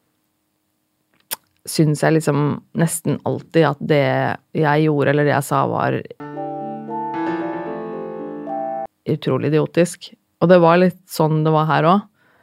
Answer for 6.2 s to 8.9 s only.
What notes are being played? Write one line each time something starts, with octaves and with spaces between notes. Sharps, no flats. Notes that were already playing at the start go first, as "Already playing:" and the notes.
Already playing: D3
E4 G4 D5 G5
A3
E4 A#4 F5 A5
E3 E4
F3
F3 G4 D5 F5 A5
F3
A3 C4
G4 C5
D4
A4 E5 G5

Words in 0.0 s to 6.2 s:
syns jeg liksom nesten alltid at det jeg gjorde, eller det jeg sa, var